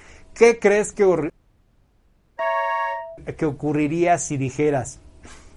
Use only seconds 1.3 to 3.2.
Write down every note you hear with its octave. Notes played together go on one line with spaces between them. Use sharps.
C#5 E5 A#5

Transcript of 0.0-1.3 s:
¿Qué crees que,